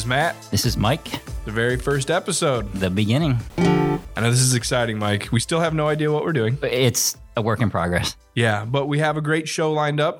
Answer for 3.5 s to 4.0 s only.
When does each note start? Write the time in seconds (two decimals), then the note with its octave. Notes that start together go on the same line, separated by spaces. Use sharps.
3.58 F3
3.61 G4
3.65 D3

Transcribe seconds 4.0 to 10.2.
I know this is exciting, Mike. We still have no idea what we're doing. But it's a work in progress. Yeah, but we have a great show lined up,